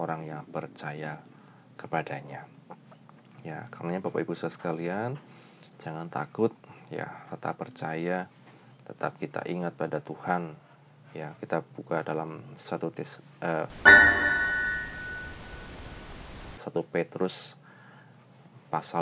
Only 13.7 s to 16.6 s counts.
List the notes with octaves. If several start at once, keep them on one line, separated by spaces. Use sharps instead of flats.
F#6 A6 A#6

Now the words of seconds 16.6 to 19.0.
satu Petrus pasal